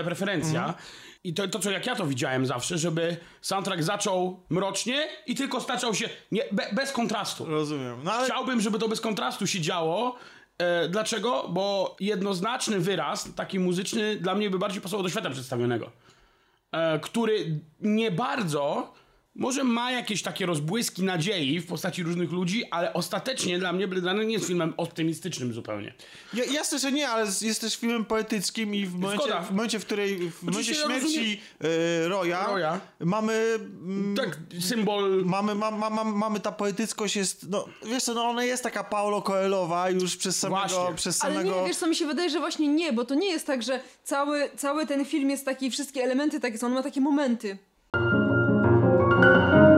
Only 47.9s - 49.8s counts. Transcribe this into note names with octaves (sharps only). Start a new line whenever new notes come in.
A#2 F6
G#3 C#4
A#2
G#3 C#4
A#2
F#3 C4
A#2 C#6
F6
F#3 C4 F#6
F#2 F6
C#3 G#3 D#4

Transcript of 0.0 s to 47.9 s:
preferencja. Mhm. I to, to, co jak ja to widziałem zawsze, żeby soundtrack zaczął mrocznie i tylko staczał się nie, be, bez kontrastu. Rozumiem. No ale Chciałbym, żeby to bez kontrastu się działo. E, dlaczego? Bo jednoznaczny wyraz, taki muzyczny, dla mnie by bardziej pasował do świata przedstawionego. E, który nie bardzo, może ma jakieś takie rozbłyski nadziei w postaci różnych ludzi, ale ostatecznie dla mnie Blade Runner nie jest filmem optymistycznym zupełnie. Ja, jasne, że nie, ale jest też filmem poetyckim i w momencie, Zgoda. w momencie w której w momencie ja śmierci e, Roya, Roya. mamy mm, Tak, symbol mamy, ma, ma, ma, mamy ta poetyckość jest, no wiesz co, no ona jest taka Paulo Coelowa już przez samego, Właśnie. przez Ale samego... nie, wiesz co, mi się wydaje, że właśnie nie, bo to nie jest tak, że cały, cały ten film jest taki, wszystkie elementy takie są, on ma takie momenty.